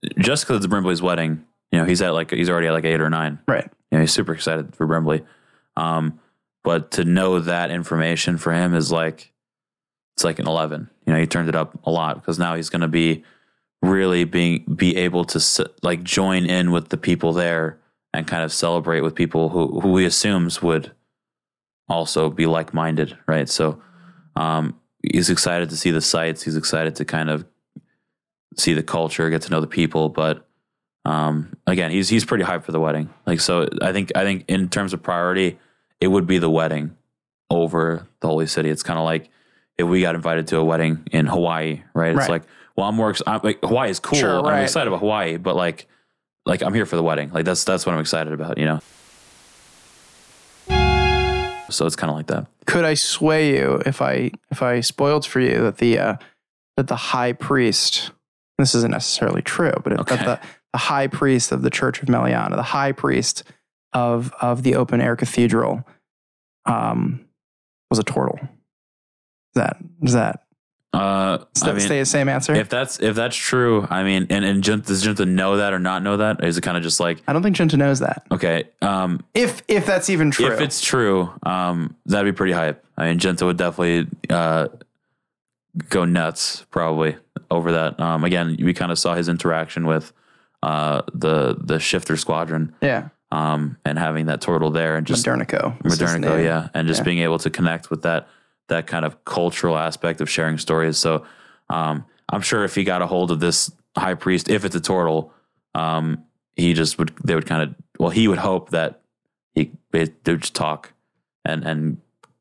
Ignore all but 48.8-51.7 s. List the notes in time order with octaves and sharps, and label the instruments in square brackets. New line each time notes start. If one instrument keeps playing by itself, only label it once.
[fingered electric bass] C#2 F#2 A2 [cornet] F#4 [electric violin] F5 G#5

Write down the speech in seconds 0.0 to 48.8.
just because it's Brimley's wedding, you know, he's at like he's already at like eight or nine. Right. You know, he's super excited for Brimley. Um, but to know that information for him is like it's like an eleven. You know, he turned it up a lot because now he's going to be really being be able to like join in with the people there and kind of celebrate with people who who he assumes would also be like minded, right? So um, he's excited to see the sights. He's excited to kind of see the culture, get to know the people. But um, again, he's he's pretty hyped for the wedding. Like so, I think I think in terms of priority, it would be the wedding over the holy city. It's kind of like if we got invited to a wedding in Hawaii, right? It's Right. like, well, I'm more ex- I'm, like Hawaii is cool. Sure, I'm excited about Hawaii, but like like I'm here for the wedding. Like that's that's what I'm excited about. You know,